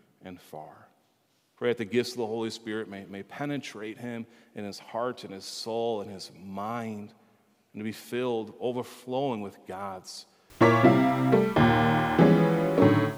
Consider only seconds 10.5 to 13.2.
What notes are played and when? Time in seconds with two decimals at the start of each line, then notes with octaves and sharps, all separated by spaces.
10.61 A#2 E4 A#4 C#5 D6 B6
10.83 C3 G3 E4 F5
11.32 G3 A3
11.56 D#2 A#2
12.19 E3 F3 G3 G#3 B3 C#4
12.78 A2 D3 D#3 F#3 C#4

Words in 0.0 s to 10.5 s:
and far. Pray that the gifts of the Holy Spirit may, may penetrate him in his heart and his soul and his mind, and to be filled, overflowing with God's